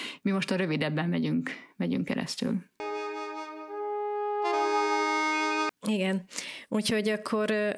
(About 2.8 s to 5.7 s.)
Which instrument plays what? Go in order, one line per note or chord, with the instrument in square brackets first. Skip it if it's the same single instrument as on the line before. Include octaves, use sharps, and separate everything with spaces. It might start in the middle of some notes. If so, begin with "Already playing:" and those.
Already playing: [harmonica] D#4 [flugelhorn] G#4
[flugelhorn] G#4
[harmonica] F4
D#4
[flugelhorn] G#4